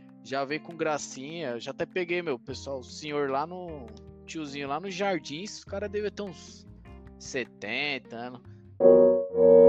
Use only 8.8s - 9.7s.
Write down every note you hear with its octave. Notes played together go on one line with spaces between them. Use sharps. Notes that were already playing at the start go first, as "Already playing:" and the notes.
Already playing: F2 D#3 F#3 B3 A#4 C#5
F2 F3 B3 A#4 C#5